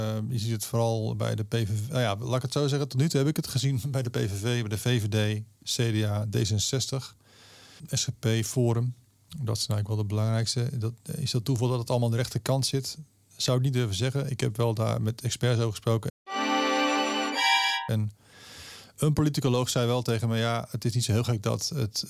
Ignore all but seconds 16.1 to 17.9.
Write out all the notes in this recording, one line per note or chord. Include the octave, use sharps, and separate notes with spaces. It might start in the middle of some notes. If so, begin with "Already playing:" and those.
A3 C4 D4 G4 F#6
G5 A#5 B5 G#6 D7